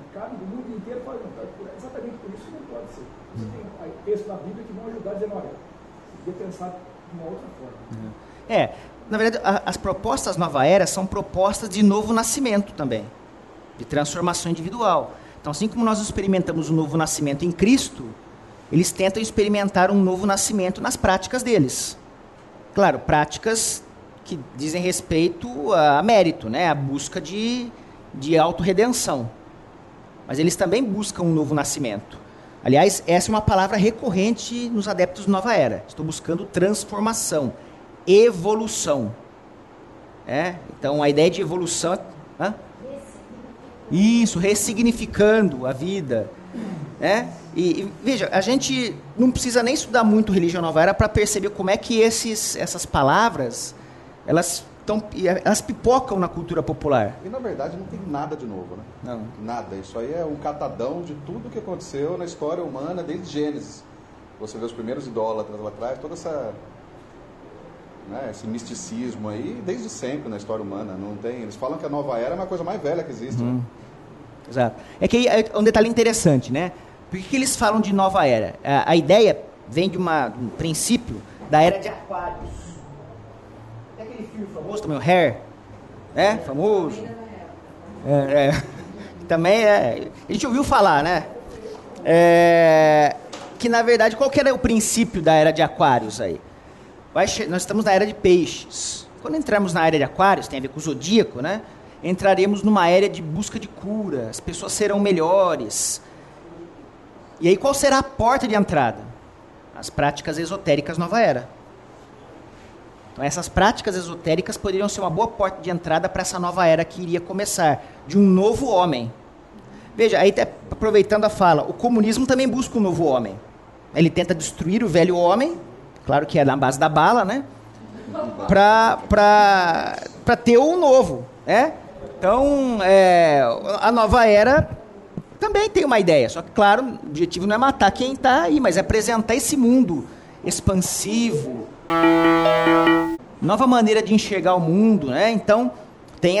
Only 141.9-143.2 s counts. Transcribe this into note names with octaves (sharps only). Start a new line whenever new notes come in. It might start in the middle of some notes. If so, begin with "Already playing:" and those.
Already playing: E3
E4
E4
D#5
E4
E4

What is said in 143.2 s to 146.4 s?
nova maneira de enxergar o mundo, né? Então, tem